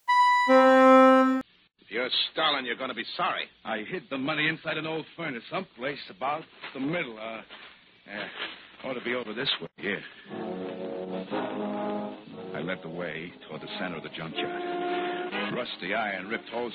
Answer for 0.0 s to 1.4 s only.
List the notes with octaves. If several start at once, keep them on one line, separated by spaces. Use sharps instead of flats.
B5
C4